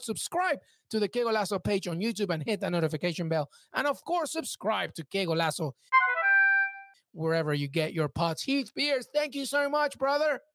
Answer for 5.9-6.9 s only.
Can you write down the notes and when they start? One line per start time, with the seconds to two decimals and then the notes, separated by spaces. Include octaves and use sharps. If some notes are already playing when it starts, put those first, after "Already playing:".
5.93 C6
6.00 F#5
6.08 B4
6.15 E5
6.23 G5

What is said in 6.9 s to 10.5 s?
wherever you get your pods. Heath Pearce, thank you so much, brother.